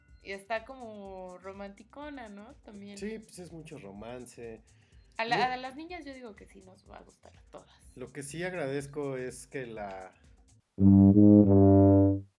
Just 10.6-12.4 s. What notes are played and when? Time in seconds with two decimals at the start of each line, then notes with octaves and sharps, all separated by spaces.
10.79 G2
11.13 G#2
11.45 G2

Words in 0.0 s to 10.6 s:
Y está como romanticona, ¿no? También. Sí, pues es mucho romance. A, la- Yo- a las niñas yo digo que sí nos va a gustar a todas. Lo que sí agradezco es que la,